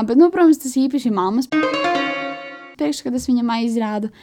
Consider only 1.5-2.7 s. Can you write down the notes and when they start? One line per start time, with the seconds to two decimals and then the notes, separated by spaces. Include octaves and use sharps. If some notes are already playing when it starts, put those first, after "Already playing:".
1.52 D#4
1.63 C5
1.74 C#5
1.84 F4
1.95 C#4